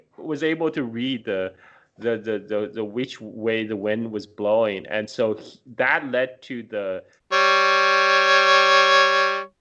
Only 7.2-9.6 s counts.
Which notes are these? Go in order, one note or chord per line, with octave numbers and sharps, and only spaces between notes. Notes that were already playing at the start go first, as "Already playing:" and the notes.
G3 C#5